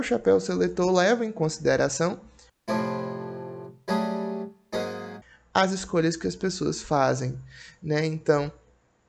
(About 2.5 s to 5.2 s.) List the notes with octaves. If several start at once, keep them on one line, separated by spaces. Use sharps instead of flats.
F2 A2 C3 C4 E4
F#3 G3 A3 C#4 G#4
G#2 F#3 A#3 C#4 D#4